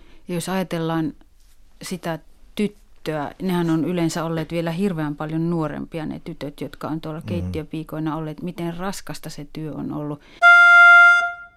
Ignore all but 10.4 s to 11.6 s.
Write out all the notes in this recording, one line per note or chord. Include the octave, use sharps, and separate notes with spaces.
F5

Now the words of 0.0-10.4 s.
Ja jos ajatellaan sitä tyttöä, nehän on yleensä olleet vielä hirveän paljon nuorempia ne tytöt, jotka on tuolla mm-hmm. keittiöpiikoina olleet, miten raskasta se työ on ollut.